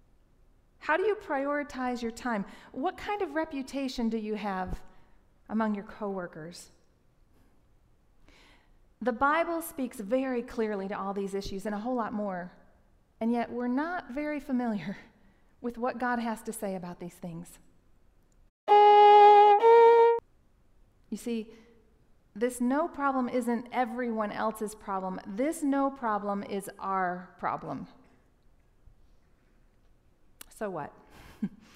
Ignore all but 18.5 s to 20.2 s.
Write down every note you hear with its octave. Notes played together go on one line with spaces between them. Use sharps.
G#4
A#4